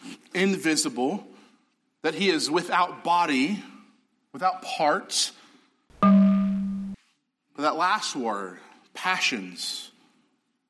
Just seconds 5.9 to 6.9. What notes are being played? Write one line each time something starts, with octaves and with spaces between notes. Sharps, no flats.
G3